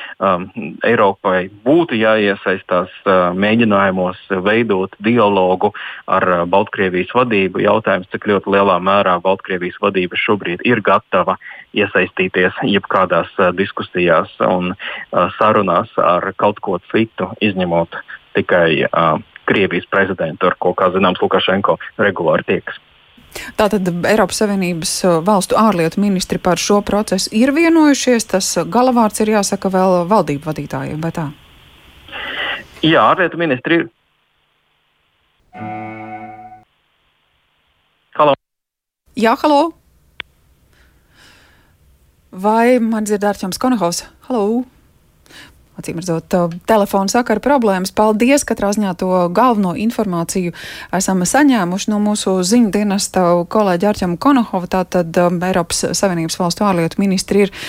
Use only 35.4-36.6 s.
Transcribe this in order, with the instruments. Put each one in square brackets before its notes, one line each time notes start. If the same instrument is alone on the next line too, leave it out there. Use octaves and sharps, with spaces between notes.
[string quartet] A2 [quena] F#5